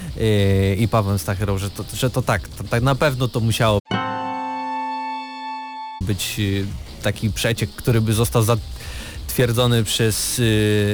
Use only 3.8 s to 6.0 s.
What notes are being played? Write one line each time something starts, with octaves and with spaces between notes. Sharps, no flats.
C4 F#5 A5 C#6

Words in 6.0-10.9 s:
być e, taki przeciek, który by został zatwierdzony przez e,